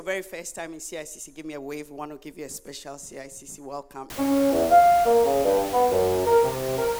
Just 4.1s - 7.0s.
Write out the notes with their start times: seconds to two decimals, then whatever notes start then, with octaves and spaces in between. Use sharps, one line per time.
4.18 C#4
4.52 E2
4.71 F5
5.06 A#3
5.25 C#3
5.44 G2
5.73 B3
5.91 F#2
6.26 A#4
6.43 C3
6.78 A#4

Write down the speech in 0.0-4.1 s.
very first time in CICC, give me a wave. We want to give you a special CICC welcome.